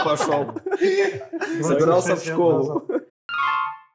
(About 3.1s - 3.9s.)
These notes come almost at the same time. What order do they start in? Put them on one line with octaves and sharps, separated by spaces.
F6 D#6 C#6 C6 A5